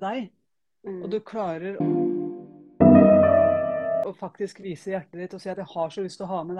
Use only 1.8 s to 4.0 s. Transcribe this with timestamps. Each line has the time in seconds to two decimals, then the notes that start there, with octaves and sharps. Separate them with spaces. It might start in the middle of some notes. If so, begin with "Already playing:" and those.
Already playing: D#3 G3 B3 D4 F4
2.80 F#2 D#3 G3 B3 E5
2.95 D#5
3.09 D#5
3.23 D5
3.38 D#5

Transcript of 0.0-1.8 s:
deg, mm. og du klarer